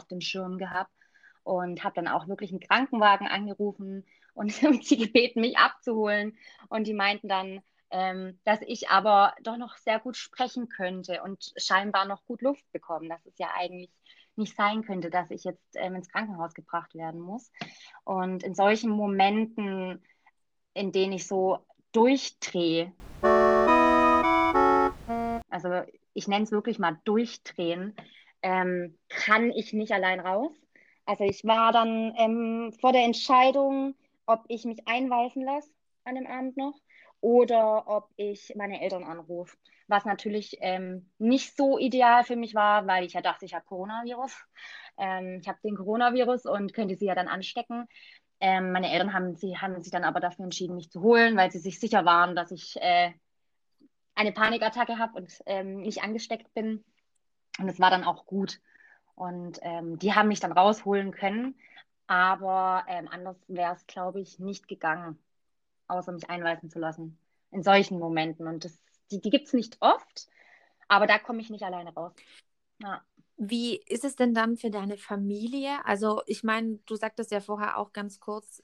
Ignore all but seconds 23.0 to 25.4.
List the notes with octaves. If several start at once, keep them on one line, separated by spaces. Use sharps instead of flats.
A3 F#4 D5
B3 E4 D#5 D#6
E4 F#5 D6
C#4 F#4 A4
A#3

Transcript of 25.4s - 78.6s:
also ich nenne es wirklich mal durchdrehen, ähm, kann ich nicht allein raus. Also ich war dann ähm, vor der Entscheidung, ob ich mich einweisen lasse an dem Abend noch oder ob ich meine Eltern anrufe. Was natürlich ähm, nicht so ideal für mich war, weil ich ja dachte, ich habe Coronavirus. Ähm, ich habe den Coronavirus und könnte sie ja dann anstecken. Ähm, meine Eltern haben, sie, haben sich dann aber dafür entschieden, mich zu holen, weil sie sich sicher waren, dass ich äh, eine Panikattacke habe und ähm, nicht angesteckt bin. Und es war dann auch gut. Und ähm, die haben mich dann rausholen können. Aber ähm, anders wäre es, glaube ich, nicht gegangen, außer mich einweisen zu lassen. In solchen Momenten. Und das, die, die gibt es nicht oft, aber da komme ich nicht alleine raus. Ja. Wie ist es denn dann für deine Familie? Also, ich meine, du sagtest ja vorher auch ganz kurz,